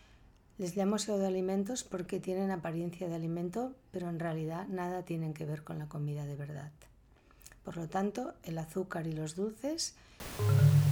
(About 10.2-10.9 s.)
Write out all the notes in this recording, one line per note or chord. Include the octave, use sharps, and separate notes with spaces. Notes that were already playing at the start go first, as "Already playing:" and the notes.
G#2
C#3
D3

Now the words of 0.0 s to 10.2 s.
Les llamo pseudoalimentos porque tienen apariencia de alimento, pero en realidad nada tienen que ver con la comida de verdad. Por lo tanto, el azúcar y los dulces